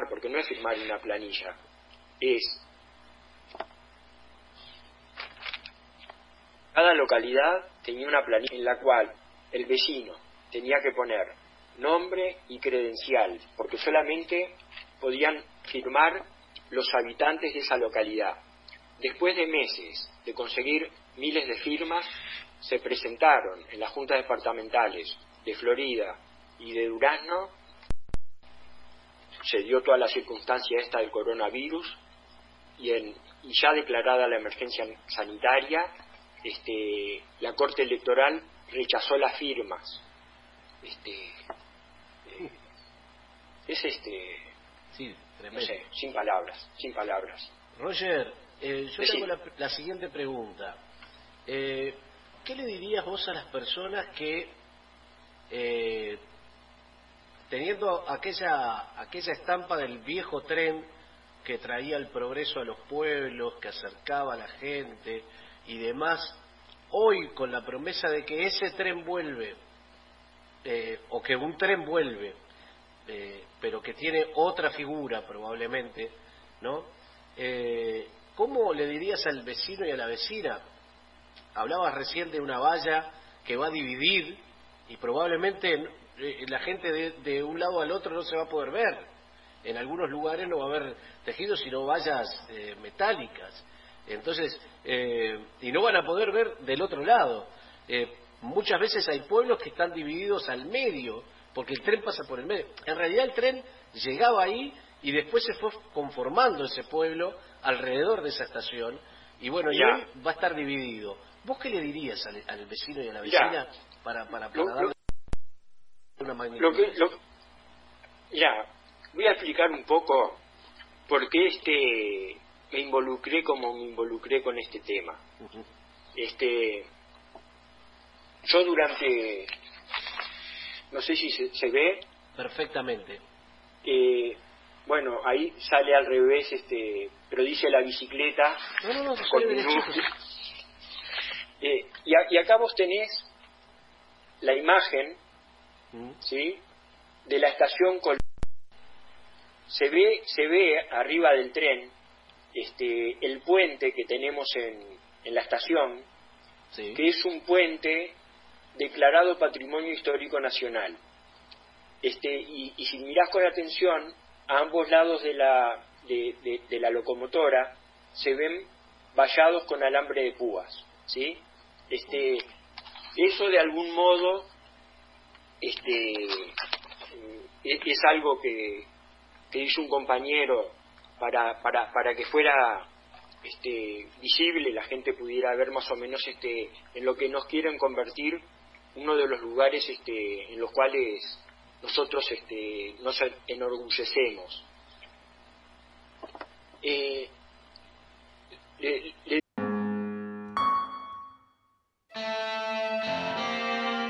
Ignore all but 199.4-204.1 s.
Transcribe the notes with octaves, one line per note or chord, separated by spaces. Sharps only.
G#2
C#6
A3 E5
F2 A3
A#3 C4 G4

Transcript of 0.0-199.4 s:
porque no es firmar una planilla, es cada localidad tenía una planilla en la cual el vecino tenía que poner nombre y credencial, porque solamente podían firmar los habitantes de esa localidad. Después de meses de conseguir miles de firmas, se presentaron en las juntas departamentales de Florida y de Durazno, se dio toda la circunstancia esta del coronavirus y, en, ya declarada la emergencia sanitaria, este, la Corte Electoral rechazó las firmas. Este, eh, es este, sí, sin palabras, sin palabras. Roger, eh, yo tengo la, siguiente pregunta. Eh, ¿Qué le dirías vos a las personas que, eh, teniendo aquella, aquella estampa del viejo tren que traía el progreso a los pueblos, que acercaba a la gente y demás, hoy con la promesa de que ese tren vuelve, o que un tren vuelve, pero que tiene otra figura probablemente, ¿no? Eh, ¿Cómo le dirías al vecino y a la vecina? Hablabas recién de una valla que va a dividir y probablemente eh, la gente de, un lado al otro no se va a poder ver. En algunos lugares no va a haber tejidos sino vallas eh, metálicas. Entonces, y no van a poder ver del otro lado. muchas veces hay pueblos que están divididos al medio porque el tren pasa por el medio. En realidad el tren llegaba ahí y después se fue conformando ese pueblo alrededor de esa estación y bueno, ya. va a estar dividido. ¿Vos qué le dirías al, vecino y a la vecina para, para, darle una magnitud? ya, voy a explicar un poco por qué este, me involucré como me involucré con este tema. Este, yo durante no sé si se, ve. Perfectamente. Eh, bueno, ahí sale al revés, este, pero dice la bicicleta. No, no, no, eh, y, acá vos tenés la imagen, mm. ¿sí? De la estación Col se ve, se ve arriba del tren este, el puente que tenemos en, en la estación, que es un puente declarado Patrimonio Histórico Nacional. Este, y, si mirás con atención, a ambos lados de la, de, la locomotora se ven vallados con alambre de púas. ¿sí? Este, eso de algún modo este, es, es algo que, que, hizo un compañero para, para, para que fuera este, visible, la gente pudiera ver más o menos este, en lo que nos quieren convertir uno de los lugares este, en los cuales nosotros este, nos enorgullecemos. Eh, le,